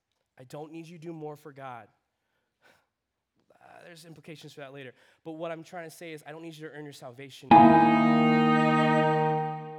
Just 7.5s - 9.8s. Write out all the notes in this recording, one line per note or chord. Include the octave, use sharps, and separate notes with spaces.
D#3 A#3 D#4 E4 F5 G#5